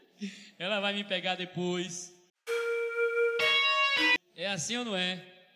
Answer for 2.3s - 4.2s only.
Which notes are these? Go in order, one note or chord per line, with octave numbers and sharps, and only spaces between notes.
A#4
C#5 D#5
D#4 B4